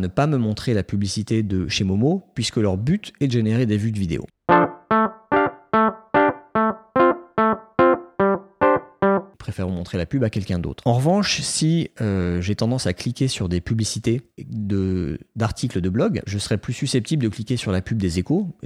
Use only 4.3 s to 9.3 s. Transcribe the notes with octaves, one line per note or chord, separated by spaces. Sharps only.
F3 D4 A4 C5
A3
D4 G4 F5
A3
D4 G4 F5
A3
C4 F4
A3
C4 F4
G3
D4 G4 C5
G3